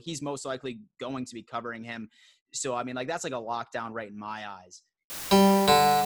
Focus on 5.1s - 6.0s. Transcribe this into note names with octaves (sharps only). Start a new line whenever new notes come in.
G3
D3